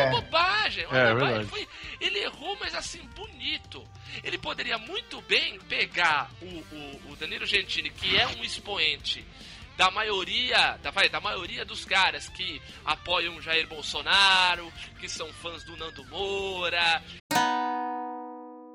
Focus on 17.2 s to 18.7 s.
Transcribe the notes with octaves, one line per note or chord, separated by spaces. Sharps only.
B3 D#4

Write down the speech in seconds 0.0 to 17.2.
Uma bobagem. Uma É, bobagem. verdade. Foi- ele errou, mas assim, bonito. Ele poderia muito bem pegar o, o, o Danilo Gentili, que é um expoente da maioria, da, vai, da maioria dos caras que apoiam Jair Bolsonaro, que são fãs do Nando Moura,